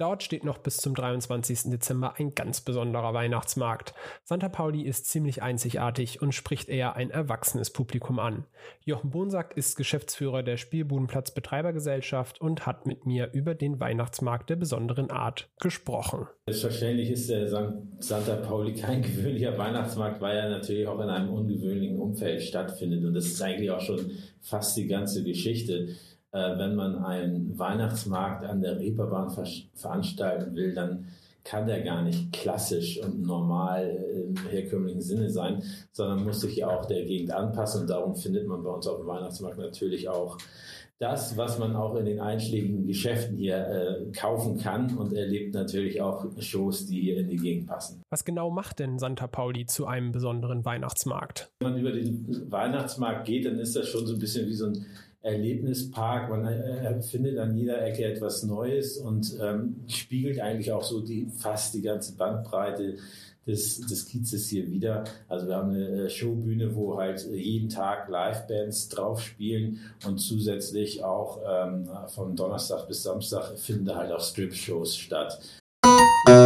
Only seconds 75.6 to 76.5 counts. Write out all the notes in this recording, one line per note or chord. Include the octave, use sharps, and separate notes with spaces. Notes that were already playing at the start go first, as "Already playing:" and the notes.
B3
A#5
B2